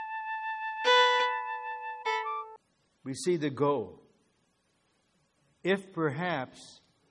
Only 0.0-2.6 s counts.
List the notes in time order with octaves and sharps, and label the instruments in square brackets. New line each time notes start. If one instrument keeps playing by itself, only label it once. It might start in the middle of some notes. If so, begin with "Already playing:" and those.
Already playing: [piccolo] A5
[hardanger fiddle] B4
[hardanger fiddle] A4 [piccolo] B5
[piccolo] D6